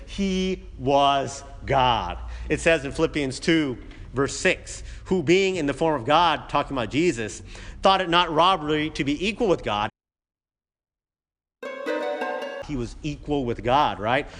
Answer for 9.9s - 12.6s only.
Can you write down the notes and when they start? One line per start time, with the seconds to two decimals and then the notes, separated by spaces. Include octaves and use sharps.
11.63 C5 C#5
11.86 D#4 B4 C5 D5
12.01 D5 F#5
12.21 C5 A5
12.42 C#5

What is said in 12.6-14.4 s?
He was equal with God, right?